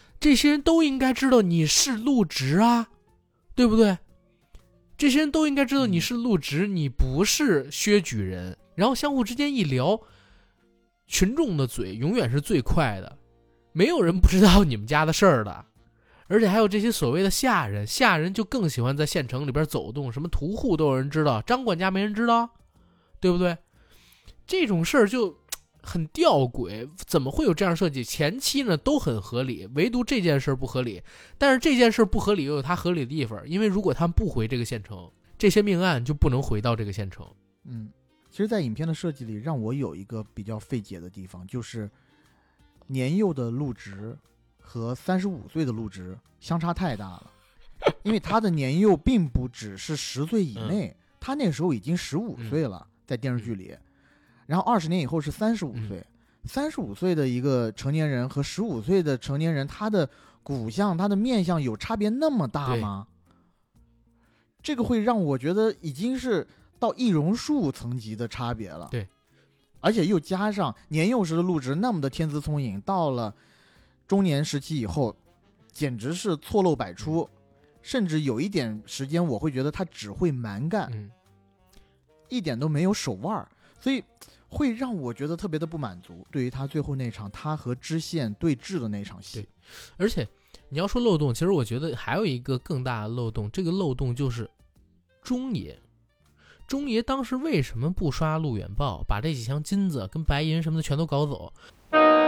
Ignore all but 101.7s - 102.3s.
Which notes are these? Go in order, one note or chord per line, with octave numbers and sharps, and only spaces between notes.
B2 F#3 A#3 D#4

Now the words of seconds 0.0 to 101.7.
这些人都应该知道你是陆直啊，对不对？这些人都应该知道你是陆直，你不是薛举人。然后相互之间一聊，群众的嘴永远是最快的，没有人不知道你们家的事儿的。而且还有这些所谓的下人，下人就更喜欢在县城里边走动，什么屠户都有人知道，张管家没人知道。对不对？这种事儿就很吊诡，怎么会有这样设计？前期呢都很合理，唯独这件事不合理。但是这件事不合理又有它合理的地方，因为如果他们不回这个县城，这些命案就不能回到这个县城。嗯，其实，在影片的设计里，让我有一个比较费解的地方，就是年幼的陆植和三十五岁的陆植相差太大了，因为他的年幼并不只是十岁以内，他那时候已经十五岁了。在电视剧里，然后二十年以后是三十五岁，三十五岁的一个成年人和十五岁的成年人，他的骨相、他的面相有差别那么大吗？这个会让我觉得已经是到易容术层级的差别了。对，而且又加上年幼时的陆直那么的天资聪颖，到了中年时期以后，简直是错漏百出，甚至有一点时间我会觉得他只会蛮干。一点都没有手腕儿，所以会让我觉得特别的不满足。对于他最后那场他和知县对峙的那场戏，对，而且你要说漏洞，其实我觉得还有一个更大的漏洞。这个漏洞就是钟爷，钟爷当时为什么不刷陆远豹，把这几箱金子跟白银什么的全都搞走？